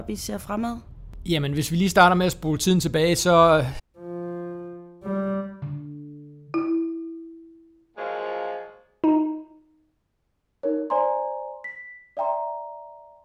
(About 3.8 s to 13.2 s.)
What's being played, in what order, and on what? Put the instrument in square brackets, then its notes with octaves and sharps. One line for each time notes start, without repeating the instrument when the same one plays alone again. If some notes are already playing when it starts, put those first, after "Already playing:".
[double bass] F3
G3
[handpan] D3
[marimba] E4
[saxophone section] A#2 F3 F#3 G#3 A#3
[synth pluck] D#4
[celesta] D#4 A#4 C#5
C5 D5 G#5 A#5 C6
B6
D5 E5 G5 A#5 C6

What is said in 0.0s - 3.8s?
vi ser fremad? Jamen, hvis vi lige starter med at spole tiden tilbage, så